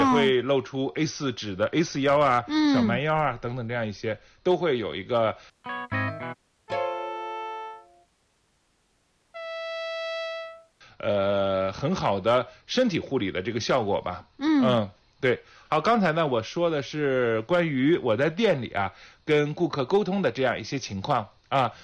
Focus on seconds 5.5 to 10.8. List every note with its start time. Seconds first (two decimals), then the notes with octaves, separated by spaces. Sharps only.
5.66 B3 C#5
5.92 G#2 C4 E4 C#5 D#5
6.08 D#3 E5
6.20 B2 E3
6.70 F4 A4 C#5 F5
9.36 E5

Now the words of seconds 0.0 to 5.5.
也会露出 A 四指的 A 四腰啊、嗯。小蛮腰啊等等这样一些，都会有一个